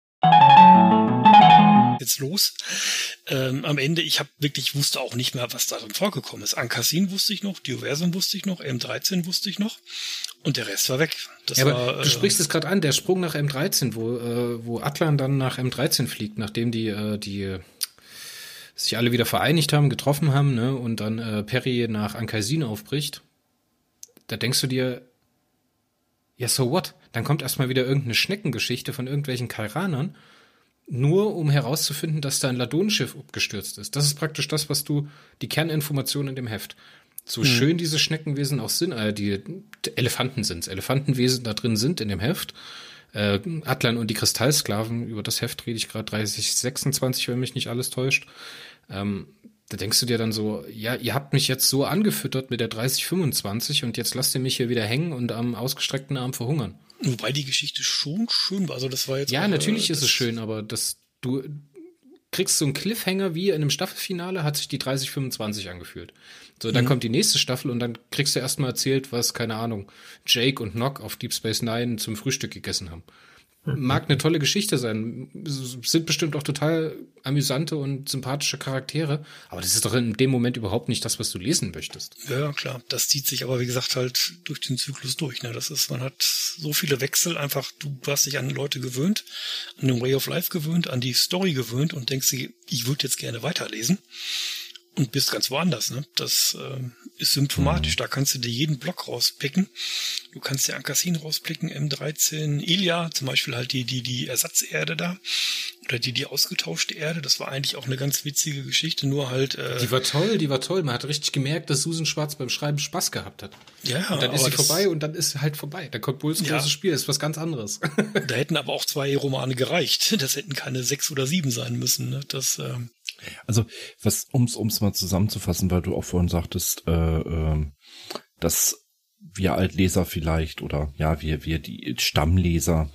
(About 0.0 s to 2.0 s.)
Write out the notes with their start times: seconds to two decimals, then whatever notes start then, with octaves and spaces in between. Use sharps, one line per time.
0.23 E3 F#5
0.32 G#5
0.41 C#3 A5
0.49 G#5
0.57 F#3 A5
0.75 A2
0.91 A3
1.08 B2
1.25 G#3 A5
1.33 G#5
1.41 E3 F#5
1.50 G#5
1.58 G#3
1.76 B2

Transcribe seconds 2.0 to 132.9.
jetzt los? Ähm, am Ende, ich habe wirklich, wusste auch nicht mehr, was darin vorgekommen ist. Ankassin wusste ich noch, Dioversum wusste ich noch, M13 wusste ich noch und der Rest war weg. Das ja, aber war, du äh, sprichst es gerade an, der Sprung nach M13, wo, äh, wo Atlan dann nach M13 fliegt, nachdem die, äh, die sich alle wieder vereinigt haben, getroffen haben, ne, und dann äh, Perry nach Ankaisin aufbricht. Da denkst du dir, ja, so what? Dann kommt erstmal wieder irgendeine Schneckengeschichte von irgendwelchen Kairanern, nur um herauszufinden, dass da ein Ladonschiff abgestürzt ist. Das ist praktisch das, was du, die Kerninformation in dem Heft. So hm. schön diese Schneckenwesen auch sind, äh, die Elefanten sind's, Elefantenwesen da drin sind in dem Heft. Äh, Atlan und die Kristallsklaven, über das Heft rede ich gerade 3026, wenn mich nicht alles täuscht. Ähm, da denkst du dir dann so, ja, ihr habt mich jetzt so angefüttert mit der 3025 und jetzt lasst ihr mich hier wieder hängen und am ausgestreckten Arm verhungern. Wobei die Geschichte schon schön war. Also das war jetzt. Ja, auch, natürlich äh, ist es schön, aber das, du kriegst so einen Cliffhanger wie in einem Staffelfinale, hat sich die 3025 angefühlt. So, dann mhm. kommt die nächste Staffel und dann kriegst du erstmal erzählt, was, keine Ahnung, Jake und Nock auf Deep Space Nine zum Frühstück gegessen haben mag eine tolle Geschichte sein. Sind bestimmt auch total amüsante und sympathische Charaktere. Aber das ist doch in dem Moment überhaupt nicht das, was du lesen möchtest. Ja, klar. Das zieht sich aber, wie gesagt, halt durch den Zyklus durch. Ne? Das ist, man hat so viele Wechsel einfach, du hast dich an Leute gewöhnt, an den Way of Life gewöhnt, an die Story gewöhnt und denkst dir, ich würde jetzt gerne weiterlesen und bist ganz woanders. Ne? Das äh, ist symptomatisch. Mhm. Da kannst du dir jeden Block rauspicken. Du kannst dir Ankassin rauspicken, M13, Ilia, zum Beispiel halt die, die, die Ersatzerde da. Oder die, die ausgetauschte Erde. Das war eigentlich auch eine ganz witzige Geschichte, nur halt. Äh, die war toll, die war toll. Man hat richtig gemerkt, dass Susan Schwarz beim Schreiben Spaß gehabt hat. Ja, und dann ist sie vorbei und dann ist sie halt vorbei. Da kommt Bulls ein ja, großes Spiel, das ist was ganz anderes. da hätten aber auch zwei Romane gereicht. Das hätten keine sechs oder sieben sein müssen. Ne? Das, äh, also, was, ums, ums mal zusammenzufassen, weil du auch vorhin sagtest, äh, äh, dass wir Altleser vielleicht oder ja, wir, wir die Stammleser,